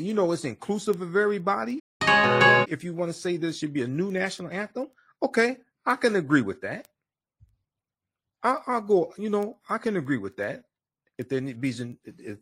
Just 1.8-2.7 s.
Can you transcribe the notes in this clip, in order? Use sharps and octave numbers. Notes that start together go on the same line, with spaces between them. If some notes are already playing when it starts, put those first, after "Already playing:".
D#5
G#3 C#5
B2
G#3 C#5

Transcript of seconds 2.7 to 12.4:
if you want to say there should be a new national anthem okay i can agree with that. I, will go you know i can agree with that if there be if